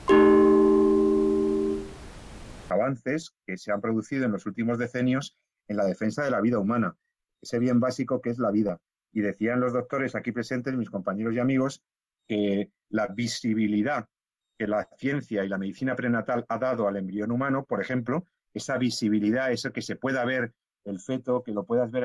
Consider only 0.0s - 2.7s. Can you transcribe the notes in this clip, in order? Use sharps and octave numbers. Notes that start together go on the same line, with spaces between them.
A3 D#4 G4 C6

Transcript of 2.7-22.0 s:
avances que se han producido en los últimos decenios en la defensa de la vida humana, ese bien básico que es la vida. Y decían los doctores aquí presentes, mis compañeros y amigos, que la visibilidad que la ciencia y la medicina prenatal ha dado al embrión humano, por ejemplo, esa visibilidad, eso que se pueda ver el feto, que lo puedas ver